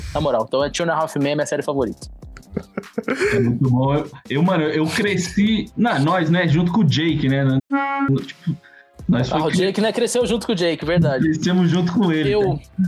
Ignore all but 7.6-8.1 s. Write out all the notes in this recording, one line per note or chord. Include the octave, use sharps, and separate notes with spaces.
C#4